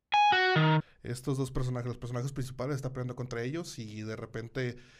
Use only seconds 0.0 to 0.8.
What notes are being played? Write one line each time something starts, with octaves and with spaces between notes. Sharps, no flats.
G#5
F#4
D#3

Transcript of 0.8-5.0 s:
Estos dos personajes, los personajes principales, están peleando contra ellos y de repente